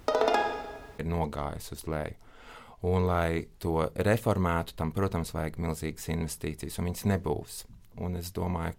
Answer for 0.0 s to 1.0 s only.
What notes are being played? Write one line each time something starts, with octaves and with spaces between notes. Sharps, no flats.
D#5
B4
A3
F4
G#4